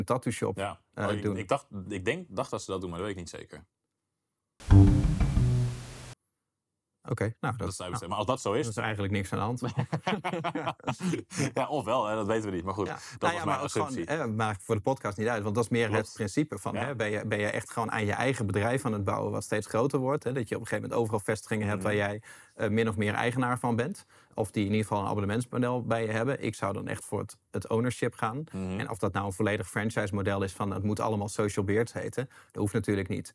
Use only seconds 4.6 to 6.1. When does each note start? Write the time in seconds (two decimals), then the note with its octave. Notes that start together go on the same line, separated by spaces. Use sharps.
4.70 G2
4.87 C3
5.03 D#3
5.20 C#3
5.36 B2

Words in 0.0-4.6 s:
tattoo shop ja. Uh, oh, doen? Ik, dacht, ik denk, dacht dat ze dat doen, maar dat weet ik niet zeker.